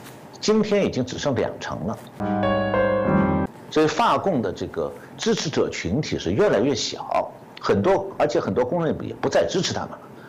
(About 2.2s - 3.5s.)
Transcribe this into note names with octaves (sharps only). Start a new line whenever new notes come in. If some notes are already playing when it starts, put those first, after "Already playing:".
Already playing: G#2 G3
C#5
C5
F2 D#3 G3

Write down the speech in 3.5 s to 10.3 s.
所以法共的这个支持者群体是越来越小。很多，而且很多工人也不再支持他们了，